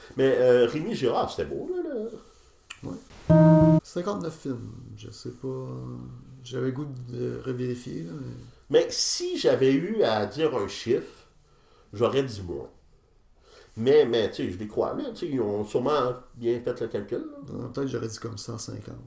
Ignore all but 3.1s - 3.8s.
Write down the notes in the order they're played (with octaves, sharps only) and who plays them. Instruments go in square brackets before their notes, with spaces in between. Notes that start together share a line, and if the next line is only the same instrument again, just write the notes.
[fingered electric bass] E3 [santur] D#4
[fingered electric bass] E3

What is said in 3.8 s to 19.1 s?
59 films, je sais pas. J'avais goût de revérifier, mais... Mais si j'avais eu à dire un chiffre, j'aurais dit moins. Mais, mais tu sais, je les crois, là. Tu sais, ils ont sûrement bien fait le calcul. ma tête, j'aurais dit comme 150.